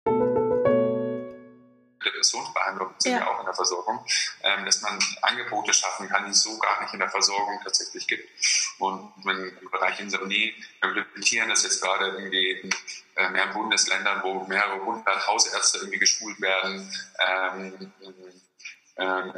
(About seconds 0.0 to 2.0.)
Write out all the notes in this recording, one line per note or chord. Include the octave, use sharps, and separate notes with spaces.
B2 A3 A4
B4
A4
B4
B2 A3 C#5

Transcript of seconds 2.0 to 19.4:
Depressionsbehandlung sind ja. ja auch in der Versorgung, ähm, dass man Angebote schaffen kann, die es so gar nicht in der Versorgung tatsächlich gibt. Und im Bereich Insomnie, implementieren das jetzt gerade irgendwie in äh, mehreren Bundesländern, wo mehrere hundert Hausärzte irgendwie geschult werden, ähm, ähm,